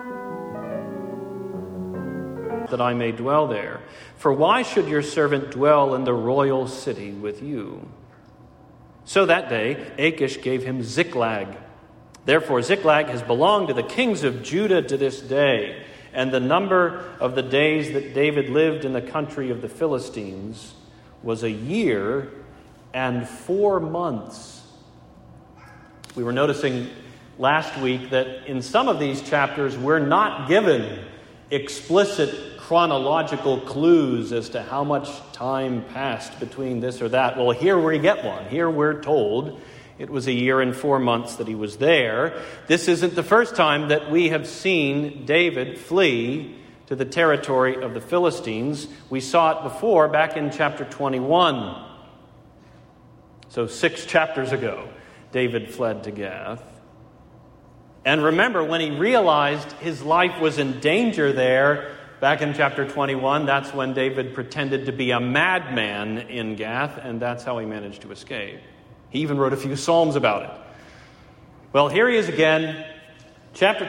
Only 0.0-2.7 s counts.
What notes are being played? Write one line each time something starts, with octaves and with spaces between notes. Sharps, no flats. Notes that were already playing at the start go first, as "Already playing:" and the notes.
Already playing: B3 B4
G3
E3
A2 D#5
D5
G3 C#4 C#5
B2
G3
B2
F#2
F#3
D3 C4 C5
F#2
F#3 A#4
A4
A#3 A#4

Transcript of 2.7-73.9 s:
that I may dwell there. For why should your servant dwell in the royal city with you? So that day, Achish gave him Ziklag. Therefore, Ziklag has belonged to the kings of Judah to this day. And the number of the days that David lived in the country of the Philistines was a year and four months. We were noticing last week that in some of these chapters, we're not given explicit chronological clues as to how much time passed between this or that. Well, here we get one. Here we're told it was a year and four months that he was there. This isn't the first time that we have seen David flee to the territory of the Philistines. We saw it before back in chapter 21. So, six chapters ago, David fled to Gath. And remember, when he realized his life was in danger there, back in chapter 21, that's when David pretended to be a madman in Gath, and that's how he managed to escape. He even wrote a few Psalms about it. Well, here he is again, chapter